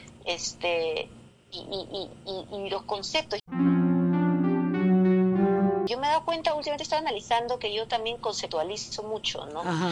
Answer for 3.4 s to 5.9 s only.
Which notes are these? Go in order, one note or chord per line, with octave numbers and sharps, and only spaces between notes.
F3 C4
C#4
C4
D4
G4
F#3 F#4
F#4
G3 F4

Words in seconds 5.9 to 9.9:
Yo me he dado cuenta, últimamente estaba analizando que yo también conceptualizo mucho, ¿no?